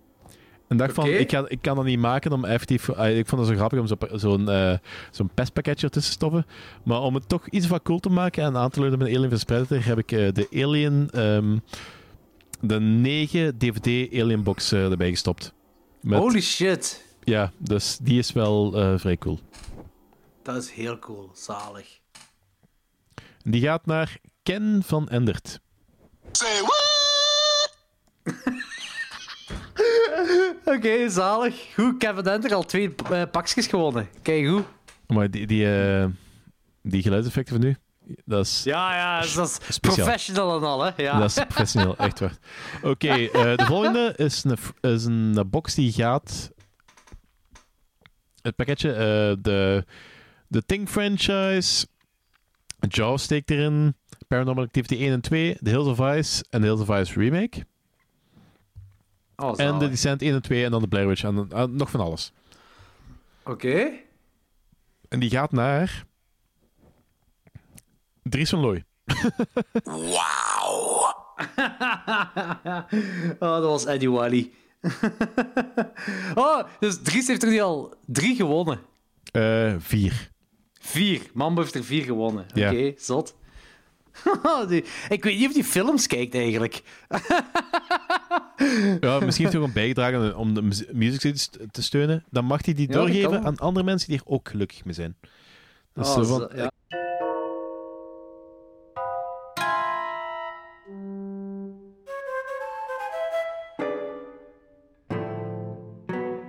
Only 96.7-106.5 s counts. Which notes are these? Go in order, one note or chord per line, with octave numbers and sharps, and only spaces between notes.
F4 C5 F5 A6 E7 F#7
E4 A#4 C5 D#5 A#5 C#6
C5 F5 G5 B5 D#6
F4 E5 G#5 A#5 B5
G3
C#5
C5
C#5
A5
C5
G#5
E5
E5
C#4 D4 G#4 B4 D5
A2 D3 F3 A3
F#3 B3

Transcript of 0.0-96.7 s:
En dacht van, ik, ga, ik kan dat niet maken om effectief... ah, ik vond het zo grappig om zo- zo'n eh, zo'n pestpakketje ertussen te stoppen. Maar om het toch iets wat cool te maken en aan te leiden met Alien vs Predator, heb ik eh, de Alien... ehm, de 9 DVD Alien box eh, erbij gestopt. Met- Holy shit. Ja, dus die is wel vrij cool. Dat is heel cool. Zalig. Die gaat naar Ken van Endert. Oké, zalig. Goed, Kevin Denter al twee eh, pakjes gewonnen. Kijk goed. Maar die, die, eh, die geluidseffecten van nu, dat is, Ja, ja, dat is, dat is Speciaal. professional en al, hè. Ja. dat is professioneel, echt waar. Oké, eh, de volgende is een, is een box die gaat... Het pakketje, eh, de, de Ting franchise, Jaws steekt erin, Paranormal Activity 1 en 2, The Hills of Ice en The Hills of Ice remake. Oh, en de Descent 1 en 2 en dan de Blair Witch en nog van alles. Oké. En die gaat naar... Dries van Looy. Wauw. oh, dat was Eddie Wally. oh, dus Dries heeft er nu al drie gewonnen. Eh, vier. Vier. Mambo heeft er vier gewonnen. Ja. Oké, zot. Die- ik weet niet of die films kijkt eigenlijk. Ja, misschien heeft hij gewoon bijgedragen om de mu- music te steunen. Dan mag hij die Ja, doorgeven aan andere mensen die er ook gelukkig mee zijn. Dus Oh, van, ja.